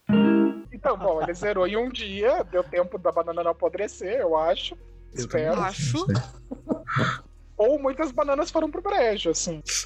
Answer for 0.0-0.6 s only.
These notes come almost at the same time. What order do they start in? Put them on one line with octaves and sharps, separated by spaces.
G#3 A#4 C#4 G4 E4